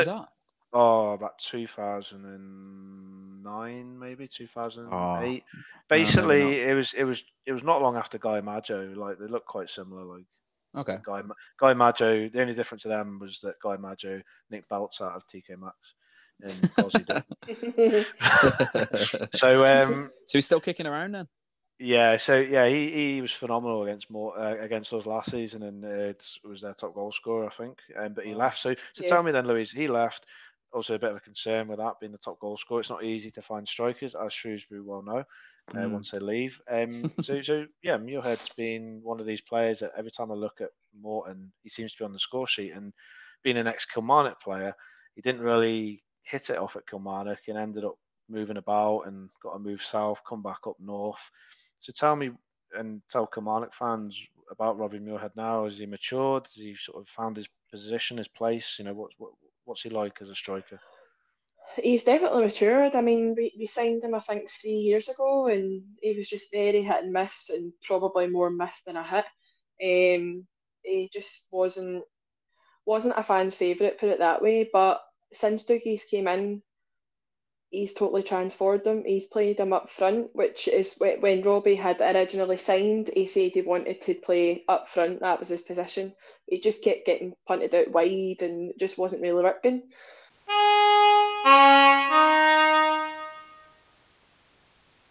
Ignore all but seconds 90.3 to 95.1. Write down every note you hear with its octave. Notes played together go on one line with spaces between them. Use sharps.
G#4
C#4
D#4